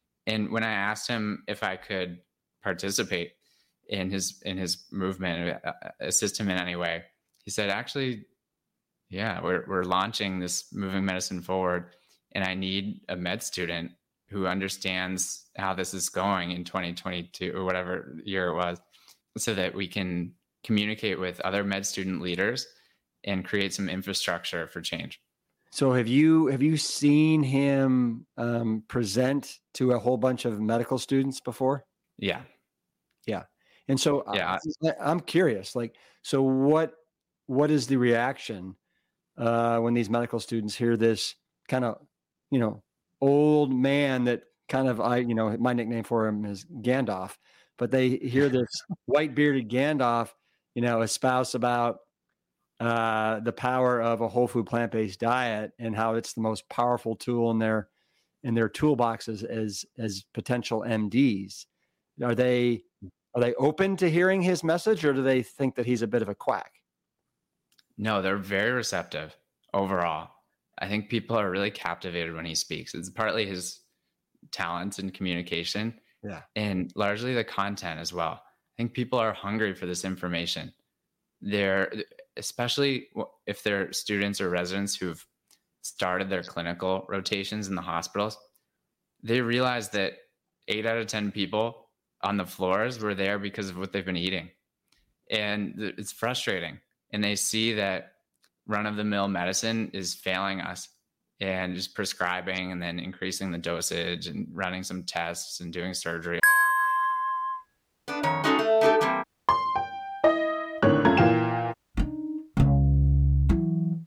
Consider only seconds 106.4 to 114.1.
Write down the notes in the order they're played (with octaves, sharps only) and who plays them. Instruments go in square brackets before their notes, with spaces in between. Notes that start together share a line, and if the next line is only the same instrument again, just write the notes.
[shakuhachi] C6 [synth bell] G#6
[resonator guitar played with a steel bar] B3 D4
F2 D#3 C#5
G#3 C#4 D#4 F#4 G#4 A4
A3
A3 D#4 G4 A4
E3 G3 A#3 C4
[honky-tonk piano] C6
G5
E4 D#5
G#1 A2 D3 D#3 C#5 F#6
F#2 A3 F4 A#5 G#6
A#2 E3 F5 G5 E7
[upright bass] D4 D#4
C#2 C#3
E3 F#3